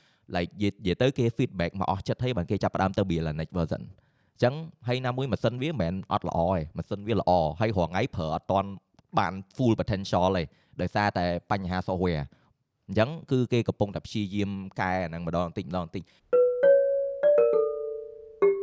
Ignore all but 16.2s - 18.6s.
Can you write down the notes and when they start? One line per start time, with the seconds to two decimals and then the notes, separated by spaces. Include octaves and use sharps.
16.33 B4
16.63 C#5
17.23 D5
17.38 A#4
17.53 A4
18.42 G4